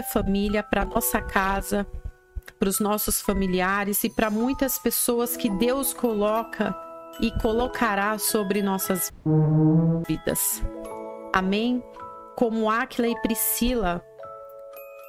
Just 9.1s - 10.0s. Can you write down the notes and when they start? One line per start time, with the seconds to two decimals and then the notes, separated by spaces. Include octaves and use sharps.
9.26 D#3
9.44 D3
9.48 D#3
9.71 E3